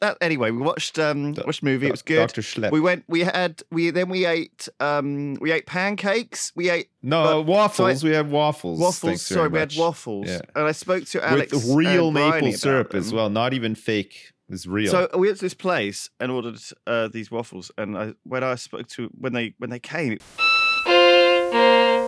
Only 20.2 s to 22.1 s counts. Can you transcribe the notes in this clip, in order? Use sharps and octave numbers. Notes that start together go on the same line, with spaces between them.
E6
F4 C5
A#3 C5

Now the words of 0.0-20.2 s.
that anyway. We watched um Do- watched a movie. It was good. Dr. Schlepp. We went. We had. We then we ate. Um, we ate pancakes. We ate no But- waffles. so I- we had waffles. waffles. Sorry, we had waffles. Yeah. And I spoke to Alex with real and maple about syrup as well, not even fake. It was real. So we went to this place and ordered uh, these waffles. And I, when I spoke to when they when they came, it